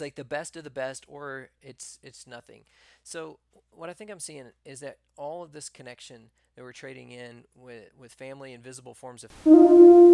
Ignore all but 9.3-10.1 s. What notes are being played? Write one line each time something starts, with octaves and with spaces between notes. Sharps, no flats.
D#4
F4
F4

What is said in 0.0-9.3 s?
like the best of the best or it's it's nothing. So what i think i'm seeing is that all of this connection that we're trading in with with family and visible forms of